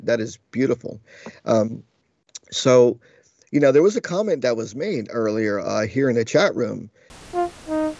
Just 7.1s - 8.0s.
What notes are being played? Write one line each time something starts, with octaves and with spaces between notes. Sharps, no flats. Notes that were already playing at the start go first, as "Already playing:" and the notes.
F4
D#4